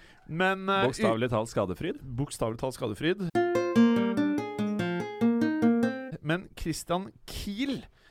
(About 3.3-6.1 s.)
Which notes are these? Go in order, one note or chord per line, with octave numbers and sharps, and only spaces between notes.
F4
C5
A#3
G3
D4
G#4
G#3
F3
G#4
A#3
D#4
A#3
C4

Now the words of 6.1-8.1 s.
Men Christian Kiel,